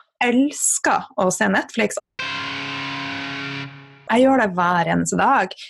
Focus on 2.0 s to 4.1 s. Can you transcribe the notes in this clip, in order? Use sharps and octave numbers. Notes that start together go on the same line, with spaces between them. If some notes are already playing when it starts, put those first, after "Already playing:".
C#3 C5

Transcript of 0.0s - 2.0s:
elsker å se Netflix.